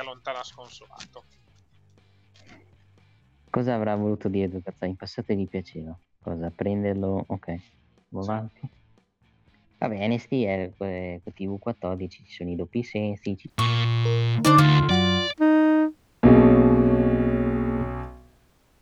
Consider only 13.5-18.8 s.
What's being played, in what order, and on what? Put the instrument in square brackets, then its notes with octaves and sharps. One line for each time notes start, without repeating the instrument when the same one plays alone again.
[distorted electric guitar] A#2 [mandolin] C#6
[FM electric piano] A#4
[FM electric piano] D3 D#4 [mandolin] D4 C5 D5
[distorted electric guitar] D2 [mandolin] F4
[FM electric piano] F#2 F#3 F#5 [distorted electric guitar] D5
[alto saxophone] D#4
[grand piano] B1 B2 C#4 [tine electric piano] A#3 C4 G#4